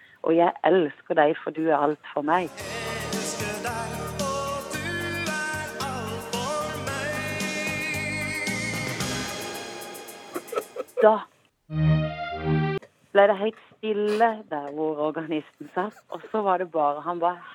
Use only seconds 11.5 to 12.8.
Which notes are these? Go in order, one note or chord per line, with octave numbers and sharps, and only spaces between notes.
D#2 D#3 D#5
F5
D#2 D#3 G4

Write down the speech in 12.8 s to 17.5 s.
ble det helt stille der hvor organisten satt, og så var det bare, han bare